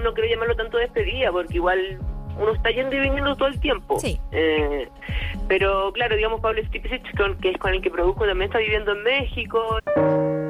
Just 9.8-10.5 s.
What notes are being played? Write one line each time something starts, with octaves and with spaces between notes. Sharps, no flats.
D5
D#3 C#5